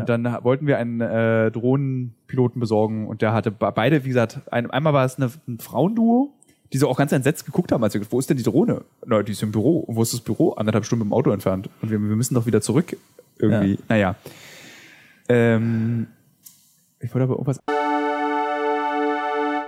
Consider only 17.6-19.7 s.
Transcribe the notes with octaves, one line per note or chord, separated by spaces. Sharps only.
D4 A4 F#5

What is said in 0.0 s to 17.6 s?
Und dann wollten wir einen äh, Drohnenpiloten besorgen und der hatte be- beide, wie gesagt, ein, einmal war es eine, ein Frauenduo, die so auch ganz entsetzt geguckt haben, als wir, wo ist denn die Drohne? Na, die ist im Büro. Und wo ist das Büro? Anderthalb Stunden im Auto entfernt. Und wir, wir müssen doch wieder zurück. Irgendwie. Ja. Naja. Ähm, ich wollte aber irgendwas.